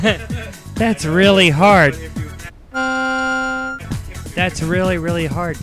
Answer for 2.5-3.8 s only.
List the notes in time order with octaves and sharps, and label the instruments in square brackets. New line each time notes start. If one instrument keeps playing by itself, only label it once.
[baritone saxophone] C4 [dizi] F6